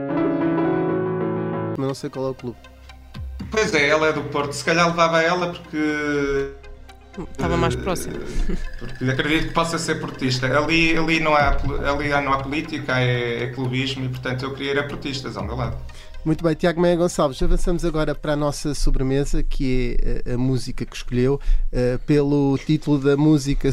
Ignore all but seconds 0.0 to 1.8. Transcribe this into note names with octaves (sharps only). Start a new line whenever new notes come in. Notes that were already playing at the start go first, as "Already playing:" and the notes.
Already playing: C#3
E3 D4
E4
C#3
E3 E4
C#3 E4
F#4
E3
A2 F#4
E3
A2
E3
A2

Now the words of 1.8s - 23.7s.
mas não sei qual é o clube. Pois é, ela é do Porto. Se calhar levava ela porque Estava mais próximo. Porque acredito que possa ser portista. Ali, ali, não, há, ali não há política, é, é clubismo e, portanto, eu queria era portistas ao meu lado. Muito bem, Tiago Meia Gonçalves, avançamos agora para a nossa sobremesa, que é a, a música que escolheu. Uh, pelo título da música,